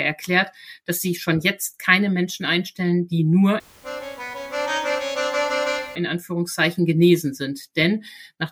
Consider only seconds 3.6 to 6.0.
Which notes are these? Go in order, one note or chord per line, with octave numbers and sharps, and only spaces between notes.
C4 D4
C#4
B3
C#4
C4 D4
C#4 D#4
C4 D4
C#4
C4 D4
C4 D4
C4 D4
C4 D4